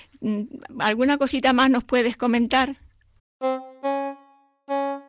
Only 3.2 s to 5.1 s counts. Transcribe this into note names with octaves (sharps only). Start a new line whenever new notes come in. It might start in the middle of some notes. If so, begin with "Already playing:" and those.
C4
C#4
C#4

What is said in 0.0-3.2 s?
Mm, ¿Alguna cosita más nos puedes comentar?